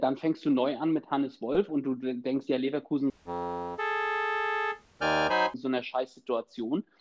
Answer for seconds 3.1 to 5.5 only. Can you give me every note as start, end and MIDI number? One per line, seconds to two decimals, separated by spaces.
3.26 3.74 41
3.78 4.71 68
3.78 4.71 69
5.01 5.27 39
5.01 5.27 51
5.01 5.27 74
5.01 5.27 80
5.01 5.27 89
5.01 5.27 91
5.30 5.46 54
5.30 5.46 63
5.30 5.46 72
5.30 5.46 80
5.30 5.46 83